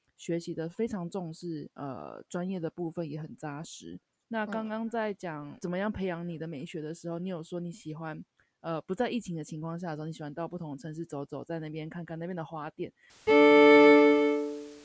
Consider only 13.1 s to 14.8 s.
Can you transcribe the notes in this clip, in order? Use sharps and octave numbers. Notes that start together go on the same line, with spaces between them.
D4 A4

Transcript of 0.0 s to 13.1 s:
学习的非常重视，呃，专业的部分也很扎实。那刚刚在讲怎么样培养你的美学的时候，你有说你喜欢，呃，不在疫情的情况下的时候，你喜欢到不同的城市走走，在那边看看那边的花店。